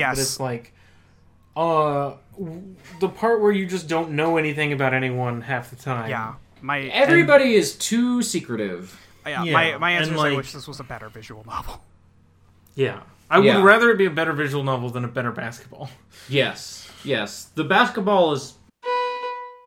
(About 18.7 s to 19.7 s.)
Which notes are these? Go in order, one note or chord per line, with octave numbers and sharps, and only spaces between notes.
B4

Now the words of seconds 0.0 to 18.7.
Yes. But it's like, uh, w- the part where you just don't know anything about anyone half the time. Yeah. My everybody is too secretive. yeah, yeah, my my and, answer is I wish this was a better visual novel. Yeah. I Yeah. would rather it be a better visual novel than a better basketball. Yes, yes. The basketball is